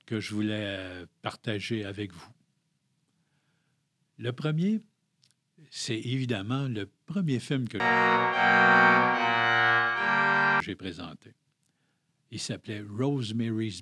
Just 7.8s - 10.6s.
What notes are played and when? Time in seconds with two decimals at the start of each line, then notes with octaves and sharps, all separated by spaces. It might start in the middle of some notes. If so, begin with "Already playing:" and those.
Already playing: B2 F#3 A#3 A#5
8.32 B2 F#3 A#3 G5
9.12 A#2 A#3 F#5
9.94 D3 G3 A#3 G5